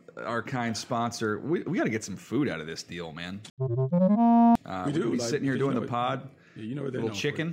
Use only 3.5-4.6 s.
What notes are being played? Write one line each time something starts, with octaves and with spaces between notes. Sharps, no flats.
C3
A#2
C3
F3
F#3
G#3
A#3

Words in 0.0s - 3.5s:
our kind sponsor. We, we got to get some food out of this deal, man.